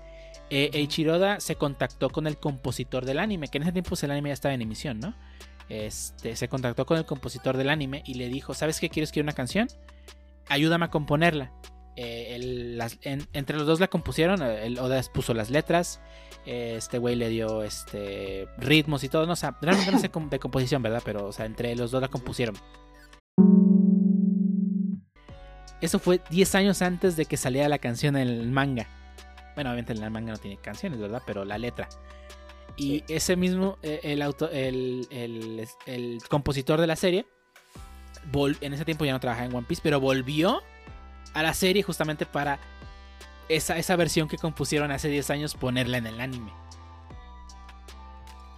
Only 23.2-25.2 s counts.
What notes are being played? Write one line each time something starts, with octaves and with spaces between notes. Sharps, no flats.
F#3 G#3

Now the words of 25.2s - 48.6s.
Eso fue 10 años antes de que saliera la canción en el manga. Bueno, obviamente el manga no tiene canciones, ¿verdad? Pero la letra. Y ese mismo, eh, el, auto, el, el compositor de la serie, en ese tiempo ya no trabajaba en One Piece, pero volvió a la serie justamente para esa, esa versión que compusieron hace 10 años ponerla en el anime.